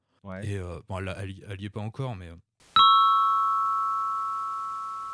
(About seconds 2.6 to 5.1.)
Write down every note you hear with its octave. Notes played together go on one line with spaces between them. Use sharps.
C#6 E6